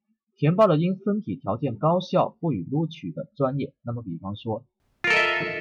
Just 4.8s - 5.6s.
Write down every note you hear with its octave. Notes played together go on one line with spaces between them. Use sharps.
F4 A4 A#4 D#5 E5